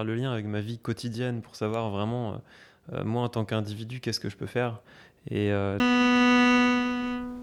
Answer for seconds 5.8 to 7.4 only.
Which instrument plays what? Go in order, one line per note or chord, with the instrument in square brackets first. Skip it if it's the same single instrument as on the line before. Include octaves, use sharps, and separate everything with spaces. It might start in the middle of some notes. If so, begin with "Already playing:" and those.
Already playing: [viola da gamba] B3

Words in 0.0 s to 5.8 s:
le lien avec ma vie quotidienne pour savoir vraiment, moi en tant qu'individu, qu'est-ce que je peux faire? Et euh,